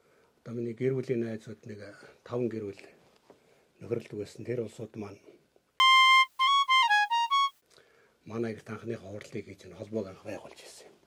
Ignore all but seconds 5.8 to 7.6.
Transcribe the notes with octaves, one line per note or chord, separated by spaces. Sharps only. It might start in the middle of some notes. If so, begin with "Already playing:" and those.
Already playing: C6
C6
C#6
C6
A#5
G#5
A#5
C#6